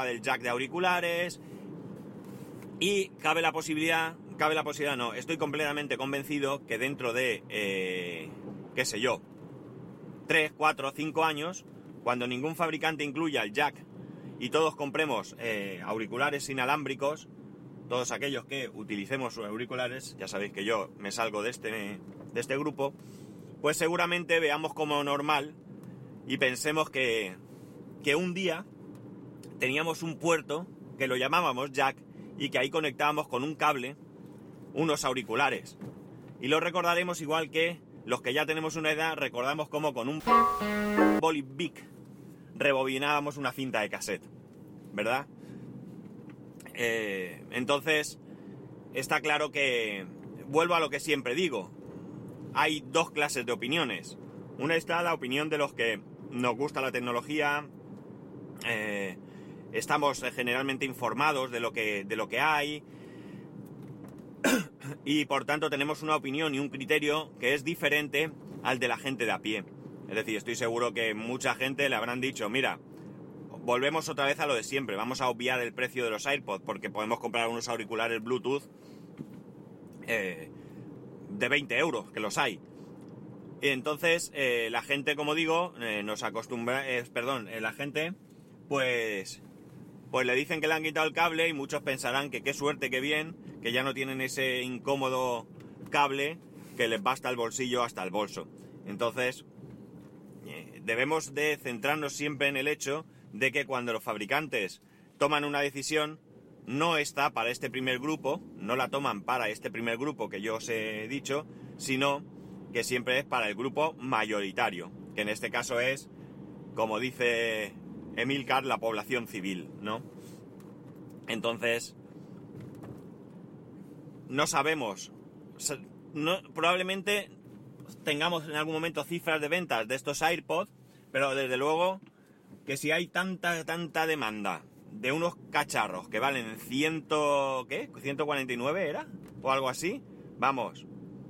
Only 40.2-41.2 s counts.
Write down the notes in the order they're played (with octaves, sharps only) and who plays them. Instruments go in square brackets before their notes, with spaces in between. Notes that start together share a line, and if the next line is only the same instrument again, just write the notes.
[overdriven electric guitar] A#3 [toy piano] G#4 B4 D#5 F#5 B5
[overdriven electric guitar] G#3
[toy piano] D#4 G4 A#4 C#5 F#5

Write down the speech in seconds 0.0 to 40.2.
del jack de auriculares. Y cabe la posibilidad, cabe la posibilidad, no, estoy completamente convencido que dentro de, eh, qué sé yo, 3, 4, 5 años, cuando ningún fabricante incluya el jack y todos compremos eh, auriculares inalámbricos, todos aquellos que utilicemos sus auriculares, ya sabéis que yo me salgo de este, de este grupo, pues seguramente veamos como normal y pensemos que, que un día teníamos un puerto que lo llamábamos jack y que ahí conectábamos con un cable unos auriculares. Y lo recordaremos igual que los que ya tenemos una edad recordamos como con un